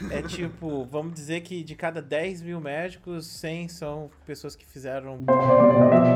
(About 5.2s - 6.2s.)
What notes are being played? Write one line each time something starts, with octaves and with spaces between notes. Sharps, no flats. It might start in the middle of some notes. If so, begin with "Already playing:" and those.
Already playing: C3
C4 C5
C5
B2
D5
G3 D5
D5
B2
D#5
F3 E5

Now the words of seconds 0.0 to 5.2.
É tipo, vamos dizer que de cada 10 mil médicos, 100 são pessoas que fizeram